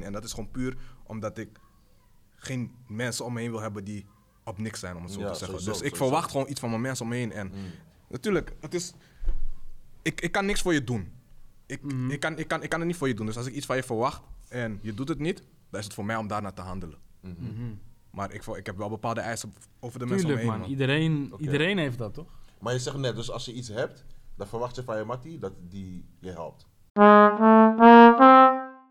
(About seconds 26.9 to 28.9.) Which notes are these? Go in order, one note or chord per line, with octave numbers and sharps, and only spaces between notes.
G#3
A3
A#3
C4